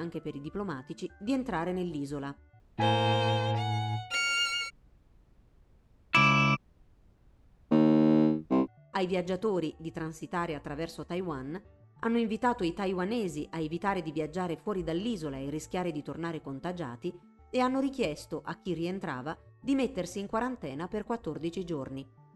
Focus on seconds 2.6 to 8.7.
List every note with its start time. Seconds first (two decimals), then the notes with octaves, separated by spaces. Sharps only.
2.79 A2 A#3 C5 G#5
3.58 F#5
4.11 F6 C#7
6.15 C#2 E4 D6 D7 E7
7.71 D#2
8.50 C2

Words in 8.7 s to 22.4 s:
Ai viaggiatori di transitare attraverso Taiwan hanno invitato i taiwanesi a evitare di viaggiare fuori dall'isola e rischiare di tornare contagiati e hanno richiesto a chi rientrava di mettersi in quarantena per 14 giorni.